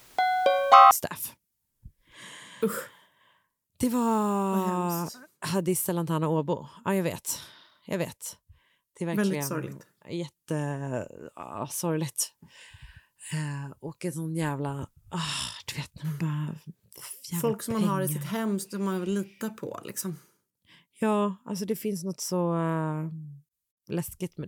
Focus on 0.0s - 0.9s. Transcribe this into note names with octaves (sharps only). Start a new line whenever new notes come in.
F#5
C#5
F5 G5 C6 C#6 D#6 E6